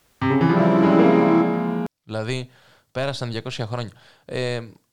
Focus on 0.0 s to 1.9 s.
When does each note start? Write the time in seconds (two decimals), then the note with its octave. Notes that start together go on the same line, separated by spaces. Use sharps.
0.21 C3
0.30 C#3
0.41 E3
0.49 C#3 F3 G3 C4 E4
0.83 G#3
0.99 A#3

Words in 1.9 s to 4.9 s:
Δηλαδή πέρασαν 200 χρόνια. Ε,